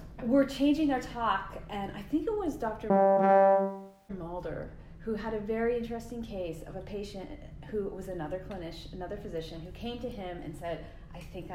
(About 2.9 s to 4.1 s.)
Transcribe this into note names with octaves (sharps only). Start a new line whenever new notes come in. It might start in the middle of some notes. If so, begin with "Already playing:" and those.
Already playing: G3
G3